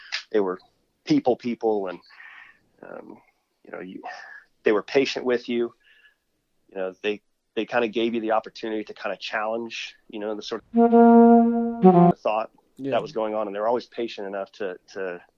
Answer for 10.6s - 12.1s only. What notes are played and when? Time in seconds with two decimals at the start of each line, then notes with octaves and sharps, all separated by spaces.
10.74 A#3
10.91 A#3
11.82 F#3
11.93 F3